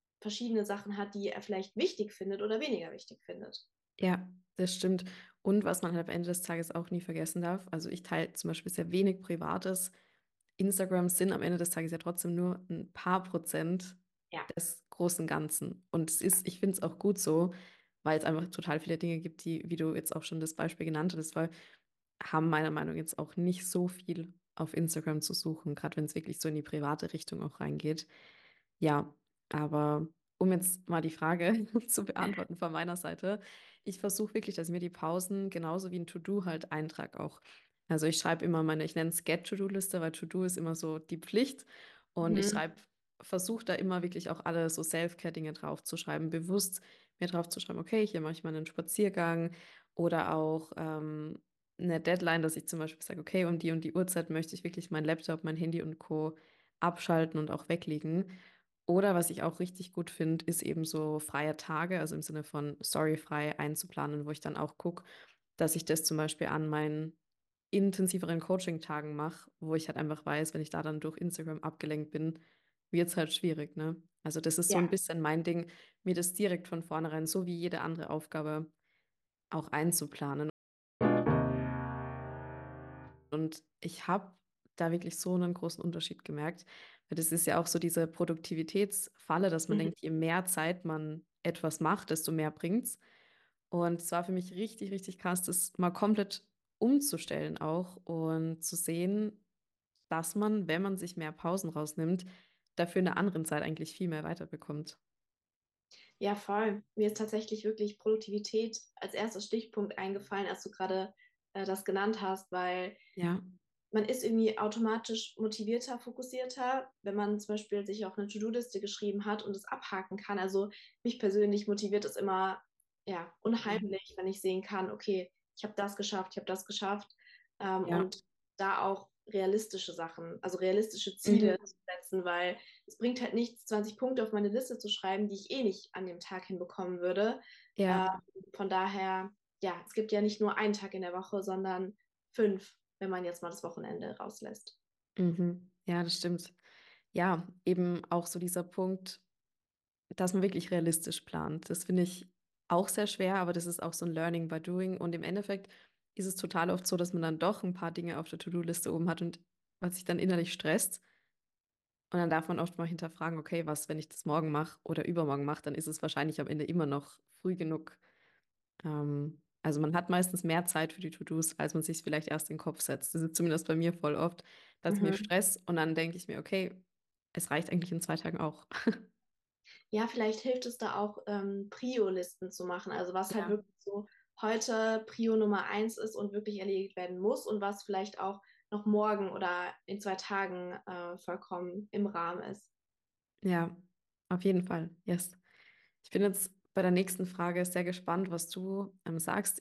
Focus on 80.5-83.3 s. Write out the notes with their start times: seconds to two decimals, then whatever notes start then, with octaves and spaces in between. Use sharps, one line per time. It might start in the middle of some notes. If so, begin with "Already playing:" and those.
81.01 B2 G#3 D4 F4
81.26 D#2 C3 D#5